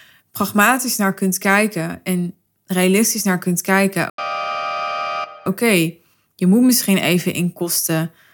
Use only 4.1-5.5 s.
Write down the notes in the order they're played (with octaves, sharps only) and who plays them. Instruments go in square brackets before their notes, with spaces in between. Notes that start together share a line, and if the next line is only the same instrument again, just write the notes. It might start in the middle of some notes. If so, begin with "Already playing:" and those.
[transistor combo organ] D5 D#5 F5 G5 D6 D#6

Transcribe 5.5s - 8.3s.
Oké, je moet misschien even in kosten